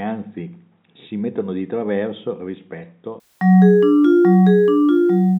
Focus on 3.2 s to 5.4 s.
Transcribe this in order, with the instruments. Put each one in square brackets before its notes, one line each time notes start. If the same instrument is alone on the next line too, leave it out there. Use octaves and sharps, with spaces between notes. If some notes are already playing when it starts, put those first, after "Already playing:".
[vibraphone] F#3
G#4
D4
F4
F#3
G#4
D4
F4
F#3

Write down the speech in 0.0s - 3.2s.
anzi si mettono di traverso rispetto